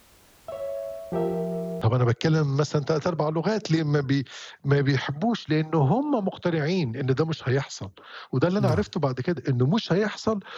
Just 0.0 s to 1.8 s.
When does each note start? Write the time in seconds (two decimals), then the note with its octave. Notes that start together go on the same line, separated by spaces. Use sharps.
0.48 C#5 E5
1.12 F3 G4 A#4 E5